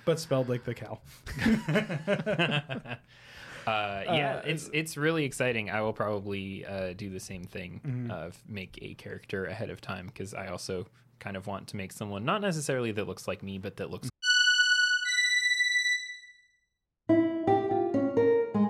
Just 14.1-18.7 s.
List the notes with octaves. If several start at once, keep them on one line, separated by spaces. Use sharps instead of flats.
F#6
B6
E4
G4
F4
C#4
A#4
G#3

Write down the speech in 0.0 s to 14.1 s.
but spelled like the cow. Uh, yeah, Uh, it's it's really exciting. I will probably uh, do the same thing Mm-hmm. of make a character ahead of time because I also kind of want to make someone not necessarily that looks like me, but that looks